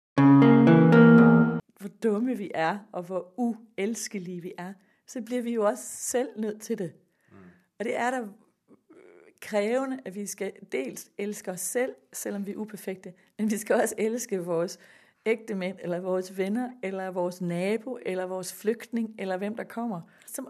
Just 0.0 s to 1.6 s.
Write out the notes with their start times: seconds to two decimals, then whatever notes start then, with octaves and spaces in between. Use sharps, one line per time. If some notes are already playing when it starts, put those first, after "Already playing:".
0.18 C#3
0.42 A#3
0.67 E3
0.92 A#3
1.18 E2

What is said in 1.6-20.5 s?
hvor dumme vi er, og hvor uelskelige vi er, så bliver vi jo også selv nødt til det. Mm. Og det er der krævende, at vi skal dels elske os selv, selvom vi er uperfekte, men vi skal også elske vores ægtemænd, eller vores venner, eller vores nabo, eller vores flygtning, eller hvem der kommer, som